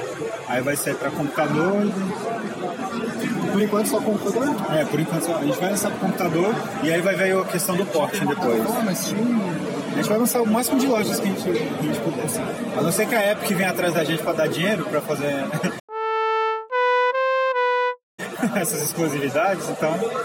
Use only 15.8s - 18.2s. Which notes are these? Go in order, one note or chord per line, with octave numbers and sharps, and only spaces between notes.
A4
B4
C5
B4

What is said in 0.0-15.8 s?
Aí vai ser para computador. Por enquanto só computador? É, por enquanto só. A gente vai lançar pro computador e aí vai ver a questão do porte depois. Ah, mas tinha. A gente vai lançar o máximo de lojas que a gente, que a gente puder. assim. A não ser que a Epic venha atrás da gente para dar dinheiro para fazer